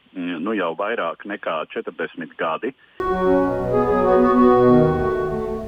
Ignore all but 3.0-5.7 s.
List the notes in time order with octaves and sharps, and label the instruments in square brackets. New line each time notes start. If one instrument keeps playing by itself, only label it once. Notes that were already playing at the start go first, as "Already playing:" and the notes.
Already playing: [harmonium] F#4
F#3
C#4
B2
B2
B3 G#4
F#3 G#4
B3 F#4
B3 F#4
B3 F#4
B2
D#3
D#2
A3
D#2
A3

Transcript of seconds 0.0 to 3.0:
mm, nu jau vairāk nekā 40 gadi.